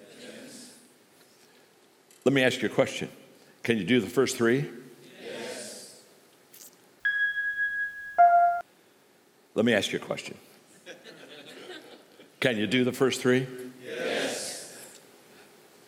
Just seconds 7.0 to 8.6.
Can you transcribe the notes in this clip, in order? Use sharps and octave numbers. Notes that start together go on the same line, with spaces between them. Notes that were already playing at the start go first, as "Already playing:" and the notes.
G#6
F5